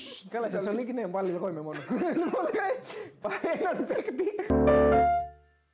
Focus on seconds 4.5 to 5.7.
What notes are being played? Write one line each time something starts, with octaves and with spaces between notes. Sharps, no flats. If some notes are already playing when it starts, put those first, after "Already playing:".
Already playing: D2 D3 A3 C4
D5
F5